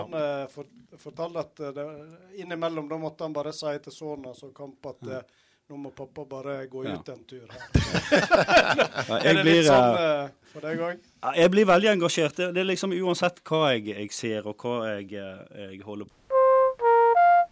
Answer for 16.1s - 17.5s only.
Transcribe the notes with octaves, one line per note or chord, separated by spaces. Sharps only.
C5
A#4
F5